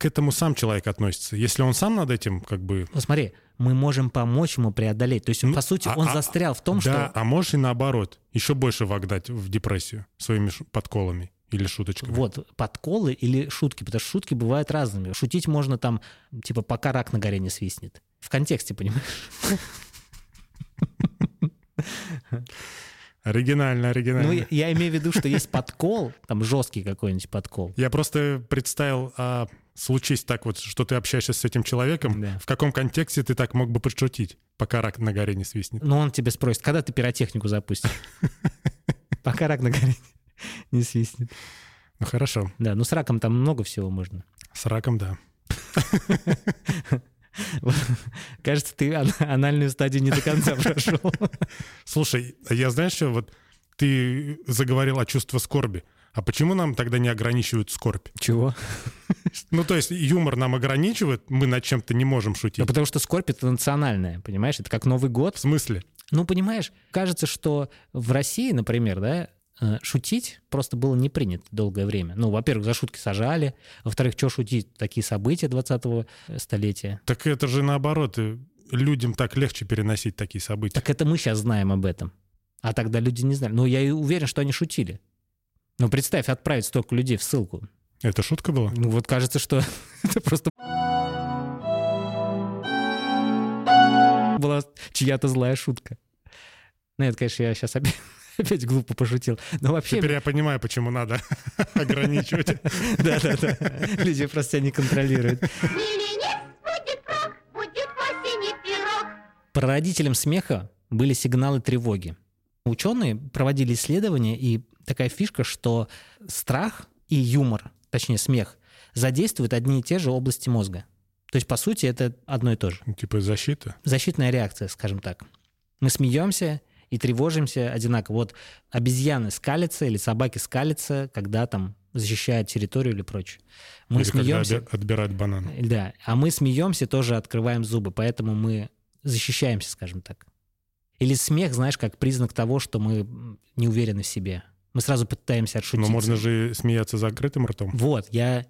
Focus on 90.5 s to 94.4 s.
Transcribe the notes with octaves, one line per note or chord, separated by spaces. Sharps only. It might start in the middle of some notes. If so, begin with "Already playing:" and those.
E2 C#3 E3 B3 F#5
A2 E3 G3 E5
B2 A3 C#4 G5
B2 A3 C#4 F#5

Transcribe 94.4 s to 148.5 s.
была чья-то злая шутка. Ну, это, конечно, я сейчас опять Опять глупо пошутил. Но вообще... Теперь я понимаю, почему надо ограничивать. Да-да-да. Люди просто тебя не контролируют. Прародителем смеха были сигналы тревоги. Ученые проводили исследования, и такая фишка, что страх и юмор, точнее смех, задействуют одни и те же области мозга. То есть, по сути, это одно и то же. Типа защита? Защитная реакция, скажем так. Мы смеемся, и тревожимся одинаково. Вот обезьяны скалятся или собаки скалятся, когда там защищают территорию или прочее. Мы или смеемся. Когда отбирают бананы. Да, а мы смеемся, тоже открываем зубы, поэтому мы защищаемся, скажем так. Или смех, знаешь, как признак того, что мы не уверены в себе. Мы сразу пытаемся отшутить. Но можно же смеяться закрытым ртом. Вот, я